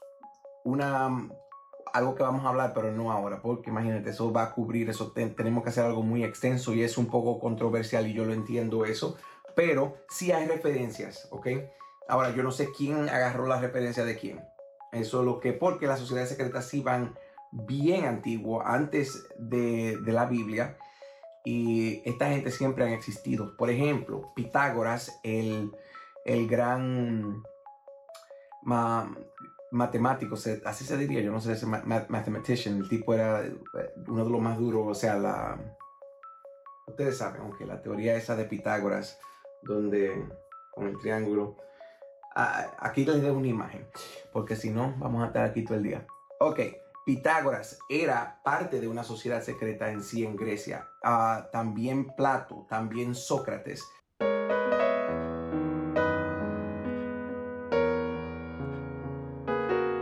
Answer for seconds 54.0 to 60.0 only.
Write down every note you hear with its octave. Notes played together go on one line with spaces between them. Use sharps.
G#3 A#4 C#5
B4 D#5
B3
D#5
C#5 E5
E2
D#3
F#2 B4 D#5
G#3
B3
B3
E2 A#4 C#5
E2
C#3
C#3
A#3 G#4 B4
F#4 A#4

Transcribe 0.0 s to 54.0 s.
una algo que vamos a hablar, pero no ahora, porque imagínate, eso va a cubrir, eso tenemos que hacer algo muy extenso y es un poco controversial y yo lo entiendo eso, pero sí hay referencias, ¿ok? Ahora, yo no sé quién agarró la referencia de quién. Eso es lo que, porque las sociedades secretas sí van bien antiguo, antes de, la Biblia, y esta gente siempre han existido. Por ejemplo, Pitágoras, el, gran matemático, así se diría, yo no sé, ese mathematician, el tipo era uno de los más duros, o sea, la... Ustedes saben, aunque la teoría esa de Pitágoras, donde con el triángulo, aquí les doy una imagen, porque si no, vamos a estar aquí todo el día. Ok, Pitágoras era parte de una sociedad secreta en sí en Grecia. Ah, también Plato, también Sócrates.